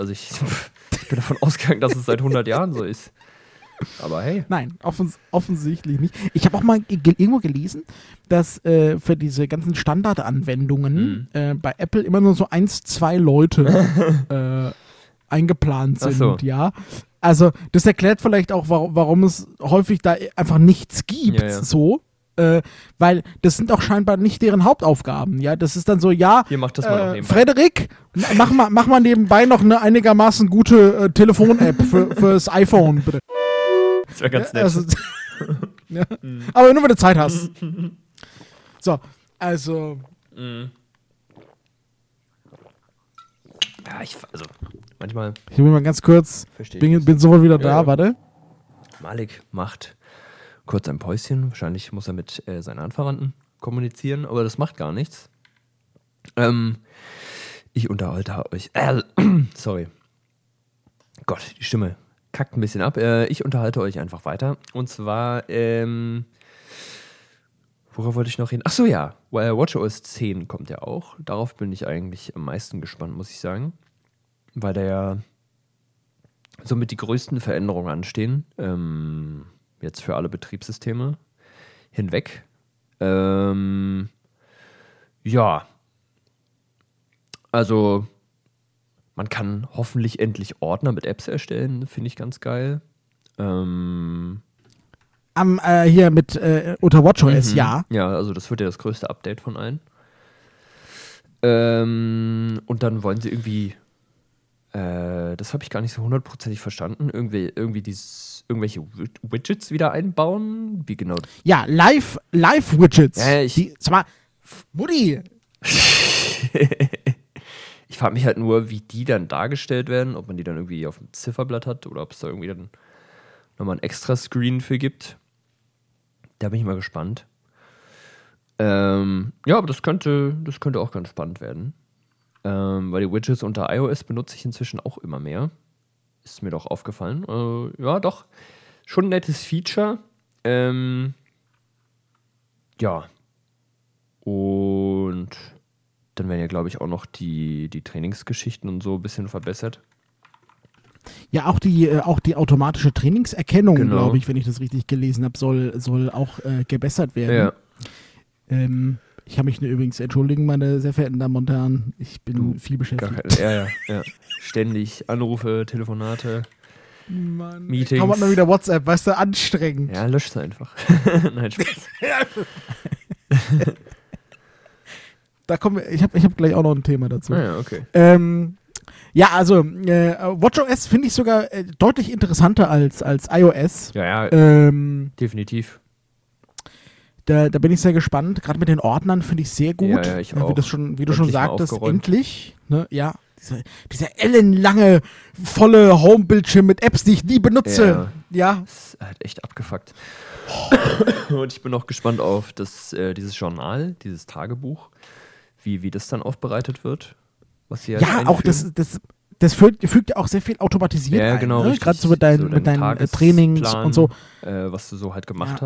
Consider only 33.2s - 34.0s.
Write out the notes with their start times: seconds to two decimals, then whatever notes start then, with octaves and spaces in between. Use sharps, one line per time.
33.31 B4 D5
33.67 F#4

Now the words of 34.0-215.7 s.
Das wäre ganz Ja, nett. Also, ja. Aber nur, wenn du Zeit hast. So, also, Mhm. Ja, ich, also manchmal ich will mal ganz kurz, verstehe ich bin, bin sofort wieder da, Ja. warte. Malik macht kurz ein Päuschen. Wahrscheinlich muss er mit äh, seinen Anverwandten kommunizieren, aber das macht gar nichts. Ähm, ich unterhalte euch. Äh, sorry. Gott, die Stimme kackt ein bisschen ab. Äh, ich unterhalte euch einfach weiter. Und zwar, ähm, worauf wollte ich noch reden? Ach so, ja. Äh, WatchOS 10 kommt ja auch. Darauf bin ich eigentlich am meisten gespannt, muss ich sagen. Weil der ja somit die größten Veränderungen anstehen. Ähm, jetzt für alle Betriebssysteme hinweg. Ähm, ja. Also, man kann hoffentlich endlich Ordner mit Apps erstellen, finde ich ganz geil. Ähm, Am, äh, hier mit, äh, unter WatchOS, Mhm. ja. Ja, also das wird ja das größte Update von allen. Ähm, und dann wollen sie irgendwie, äh, das habe ich gar nicht so hundertprozentig verstanden, irgendwie, irgendwie dieses, irgendwelche Wid- Widgets wieder einbauen. Wie genau? Ja, Live, Live-Widgets. Ja, ich- Die, sag mal, Mutti, Ich frage mich halt nur, wie die dann dargestellt werden, ob man die dann irgendwie auf dem Zifferblatt hat oder ob es da irgendwie dann nochmal ein extra Screen für gibt. Da bin ich mal gespannt. Ähm, ja, aber das könnte, das könnte auch ganz spannend werden. Ähm, weil die Widgets unter iOS benutze ich inzwischen auch immer mehr. Ist mir doch aufgefallen. Äh, ja, doch. Schon ein nettes Feature. Ähm, ja. Und dann werden ja, glaube ich, auch noch die, die Trainingsgeschichten und so ein bisschen verbessert. Ja, auch die, äh, auch die automatische Trainingserkennung, Genau. glaube ich, wenn ich das richtig gelesen habe, soll, soll auch äh, gebessert werden. Ja. Ähm, ich kann mich nur übrigens entschuldigen, meine sehr verehrten Damen und Herren. Ich bin viel Gar beschäftigt. keine, ja, ja, ja. Ständig Anrufe, Telefonate. Mann, Meetings. Komm mal wieder WhatsApp, weißt du, anstrengend. Ja, löscht einfach. Nein, Spaß. Da kommen wir, ich habe ich hab gleich auch noch ein Thema dazu. Ah, ja, okay. Ähm, ja, also äh, WatchOS finde ich sogar äh, deutlich interessanter als, als iOS. Ja, ja, Ähm, definitiv. Da, da bin ich sehr gespannt. Gerade mit den Ordnern finde ich sehr gut. Ja, ja, ich Äh, Wie, das schon, wie du schon sagtest, endlich. Ne? Ja, dieser, dieser ellenlange, volle Home-Bildschirm mit Apps, die ich nie benutze. Ja. Das ist halt echt abgefuckt. Und ich bin auch gespannt auf das, äh, dieses Journal, dieses Tagebuch, wie, wie das dann aufbereitet wird. Was sie Ja, jetzt auch das, das, das fügt, fügt ja auch sehr viel automatisiert Ja, ein. genau, Ne? richtig. Gerade so mit, dein, So mit dein deinen äh, Trainings und so. Äh, was du so halt gemacht Ja.